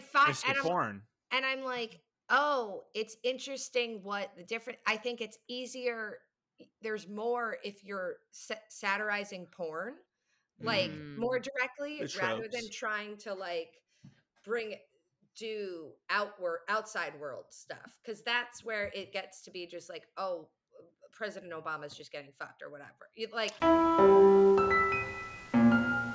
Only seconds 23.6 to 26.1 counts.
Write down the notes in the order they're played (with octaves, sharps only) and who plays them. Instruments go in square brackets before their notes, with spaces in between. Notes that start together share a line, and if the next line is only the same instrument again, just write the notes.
[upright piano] E4
G3
E6
B6
D#7
A#2
F6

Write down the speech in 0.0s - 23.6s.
thought, Mr. and I'm, Porn. and I'm like, oh, it's interesting what the different. I think it's easier. There's more if you're satirizing porn, like Mm. more directly, The rather than trying to like bring do outward outside world stuff because that's where it gets to be just like oh president obama's just getting fucked or whatever like